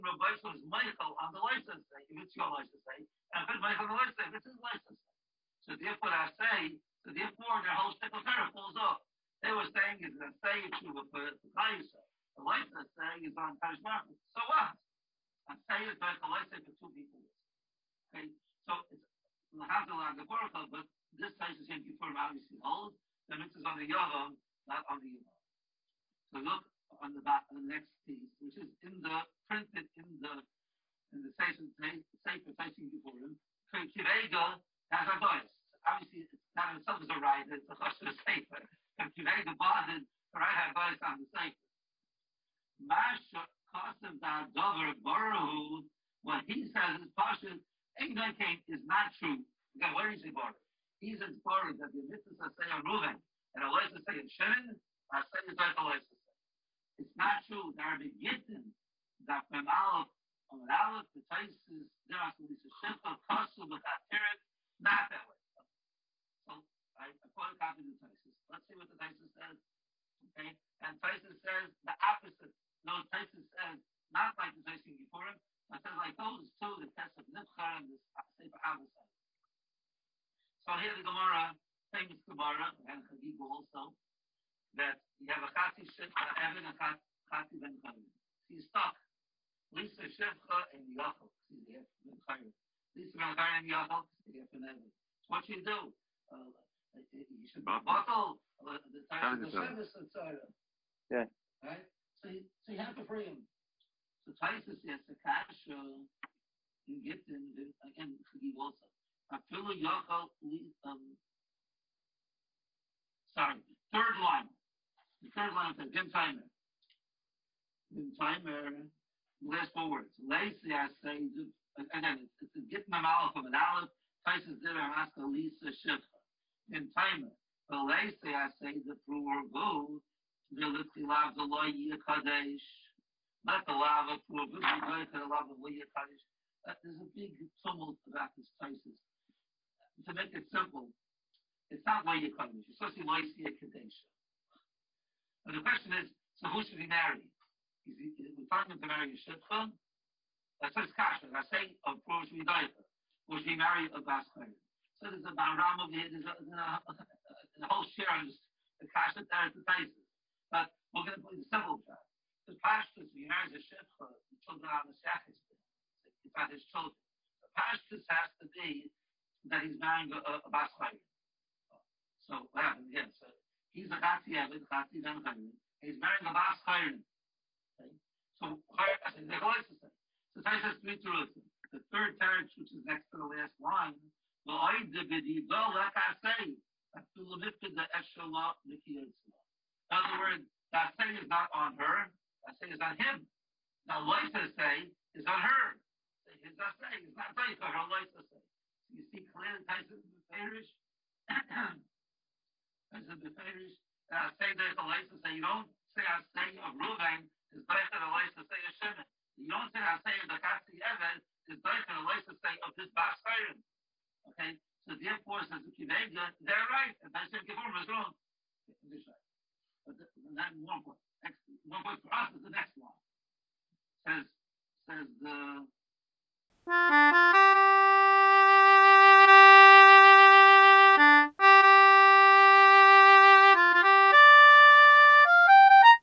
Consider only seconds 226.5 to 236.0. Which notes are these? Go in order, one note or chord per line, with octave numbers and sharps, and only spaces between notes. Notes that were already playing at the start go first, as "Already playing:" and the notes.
F4
D4
F4
G4
G4
G4
D4
G4
G4
F4
F4
G4
D5
F5
G5
G5
A#5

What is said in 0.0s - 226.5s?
Rabbi was Michael on the license say, if it's your license say, and it's Michael on the license say, if it's his license say. So therefore I say, so therefore the whole stick of falls off. They were saying is that say tshuva for Chayusa. The license saying is on Tash So what? And say is like a license for two people. Okay, so it's Lahazal the Oracle, but this place is in Kippur obviously old. The mitzvah is on the Yavam, not on the Yavam. So look on the back, on the next piece, which is in the printed in the in the station Sefer facing Kippurim. Kivega has a voice. Obviously, it's not itself is a right. It's a choshev sefer if you make the right have advice on the site. Masha Kosev da Dover Borahu, what he says is Pasha, Ignorant is not true. Again, where is he born? He's in Torah that the mitzvah say on Reuven, and Allah say in Shimon, I say is like say. It's not true. There are beginning that from Aleph, on Aleph, the Taisis, there are some Shimcha, Kosev, with that not that way. Right? According to the Taisus. Let's see what the Taisus says. Okay? And Taisus says the opposite. No, Taisus says not like the Taisus before him, but says like those two, the test of Nifchar and the uh, Sefer Avosai. So here the Gemara, famous Gemara, and Chagig also, have a Chati Shifcha, Evan, and Chati Ben Chayim. He's stuck. Lisa Shifcha and Yachel. See the Ben Chayim. Lisa Ben Chayim and Yachel. See the Evan. So what you do? Uh, you should bottle the time of the service, etc. Yeah. Right? So you, so you have to free him. So Taisus yes, the kasha in Gittin, again, forgive also. Afilu Yachal, um, sorry, third line. Line says, Dim Timer. Dim last four words. Lacy, I say, again, it's a Gittin Amalek of an Aleph. Taisus did ask Lisa Shifra in time. But I say the prover go, the little love the law Kadesh, not the love of but the love of Kadesh. There's a big tumult about this crisis. To make it simple, it's not Loya Kadesh, it's supposed to be Loya Kadesh. But the question is, so who should he marry? Is he, is we talking to marry a Shitfa? That's his kasha. I say, of course, we die. Or should he marry a Basmayer? So there's a Baram of here, there's a, there's a, a whole share on the kasha there at the places. But we're going to put the simple part. The pashtus, he marries a shifcha, the children are the shachis. It's not his children. The pashtus has to be that he's marrying a, a, a So what happens again? So he's a chati eved, chati ben chayim. He's marrying a bas chayim. Okay? So I said, so Taisa three truths. The third teretz, which is next to the last line, in other words, that say is not on her, that say is on him. Now, Loisa say is on her. His say is not for her Loisa say. So you see clearly Tyson Beferish. Tyson Beferish. And I say there's a say. You don't say I say of Ruvain is better a Loisa say of Shimon. You don't say I say of the Kasi Evan is better a Loisa say of this Bas Okay, so therefore, says the Kivega, they're right, and I said Kivur was wrong. But that one point, one point for us is the next one. Says says the